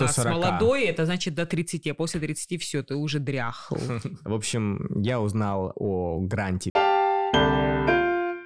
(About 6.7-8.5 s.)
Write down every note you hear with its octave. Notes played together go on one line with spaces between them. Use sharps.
G4 F5 G5 A5
C2 D3 G4 A5 G6 G7
F4 G6 D7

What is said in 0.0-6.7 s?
нас 40. молодой, это значит до 30, а после 30 все, ты уже дряхл. В общем, я узнал о гранте